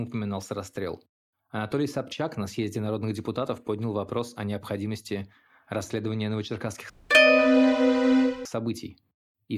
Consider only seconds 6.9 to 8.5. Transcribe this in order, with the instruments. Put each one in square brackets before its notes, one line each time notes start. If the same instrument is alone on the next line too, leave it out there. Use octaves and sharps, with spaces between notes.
[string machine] C4 B4 [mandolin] D5 D#5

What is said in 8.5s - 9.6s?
событий. И